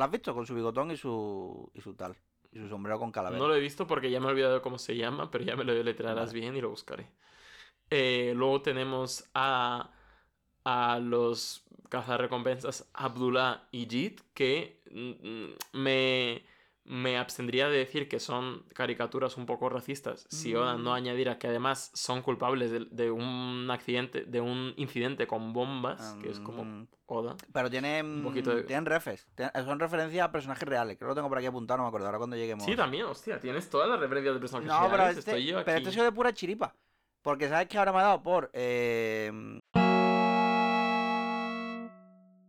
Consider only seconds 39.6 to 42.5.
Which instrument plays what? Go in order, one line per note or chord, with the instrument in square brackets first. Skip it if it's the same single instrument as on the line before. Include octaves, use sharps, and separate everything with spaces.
[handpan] F#3 [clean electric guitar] A#3 [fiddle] E5 C#6 [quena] G#5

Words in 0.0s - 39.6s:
¿Lo has visto? Con su bigotón y su, y su tal. Y su sombrero con calavera. No lo he visto porque ya me he olvidado cómo se llama, pero ya me lo deletrearás Vale. bien y lo buscaré. Eh, luego tenemos a, a los cazarrecompensas Abdullah y Jit, que mm, me, me abstendría de decir que son caricaturas un poco racistas si Oda Mm. no añadiera que además son culpables de, de un accidente, de un incidente con bombas, que es como Mm. Oda. Pero tienen, Un poquito de- tienen refes. Son referencias a personajes reales. Creo que lo tengo por aquí apuntado, no me acuerdo. Ahora cuando lleguemos. Sí, también, hostia, tienes todas las referencias de personajes No, pero este, estoy yo pero este ha sido de pura chiripa. Porque sabes que ahora me ha dado por eh,